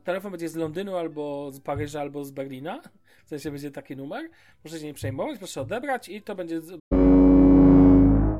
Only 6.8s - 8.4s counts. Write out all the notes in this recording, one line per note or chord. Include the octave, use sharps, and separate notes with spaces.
G#1 F#2